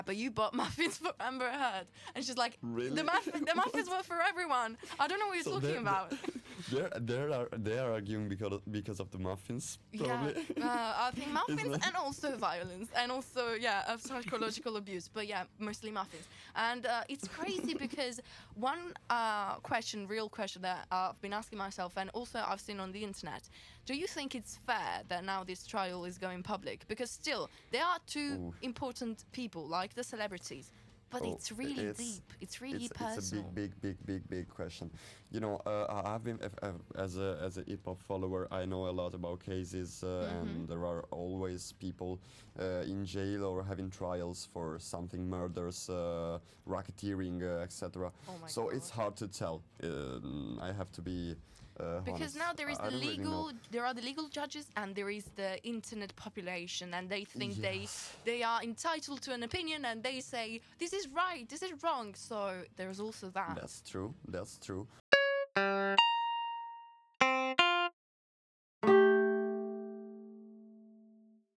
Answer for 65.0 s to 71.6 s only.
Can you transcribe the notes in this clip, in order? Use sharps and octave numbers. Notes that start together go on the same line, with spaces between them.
C#5
G3
A#5
C4
F4
A3 G4